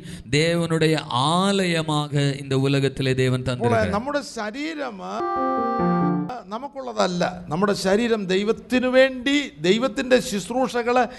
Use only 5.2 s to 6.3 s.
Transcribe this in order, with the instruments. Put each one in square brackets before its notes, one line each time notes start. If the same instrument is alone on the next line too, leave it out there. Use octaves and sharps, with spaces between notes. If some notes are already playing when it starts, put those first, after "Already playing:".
Already playing: [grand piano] F4 [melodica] G4
[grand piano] C4
A#3
F3
D3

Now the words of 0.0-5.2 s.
தேவனுடைய ஆலயமாக இந்த உலகத்திலே தேவன் അപ്പോൾ தந்திருக்கிறார் നമ്മുടെ ശരീരം